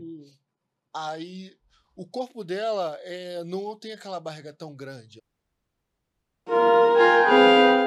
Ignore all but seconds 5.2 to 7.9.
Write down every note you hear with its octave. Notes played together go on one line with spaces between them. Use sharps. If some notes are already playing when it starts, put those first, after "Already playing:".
F4 A#4
F4 G5 G#5
C4 G#4 B4 F5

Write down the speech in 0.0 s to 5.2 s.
Hum. Aí o corpo dela é, não tem aquela barriga tão grande.